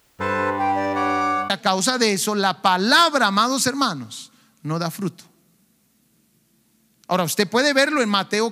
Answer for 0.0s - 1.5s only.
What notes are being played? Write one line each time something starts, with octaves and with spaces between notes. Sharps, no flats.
G2 A4 B4 C5 A5
G4 G5
D5
C#5 F#5 D6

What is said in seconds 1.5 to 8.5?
a causa de eso, la palabra, amados hermanos, no da fruto. Ahora, usted puede verlo en Mateo